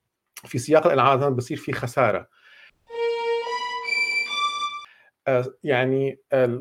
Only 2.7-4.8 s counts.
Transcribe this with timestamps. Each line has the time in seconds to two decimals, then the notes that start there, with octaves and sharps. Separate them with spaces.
2.93 A#4
3.48 B5
3.85 D7
4.31 D6